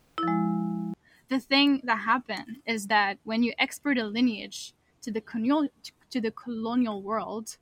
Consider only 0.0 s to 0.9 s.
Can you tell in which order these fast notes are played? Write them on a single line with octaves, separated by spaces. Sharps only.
E4 F3 G#3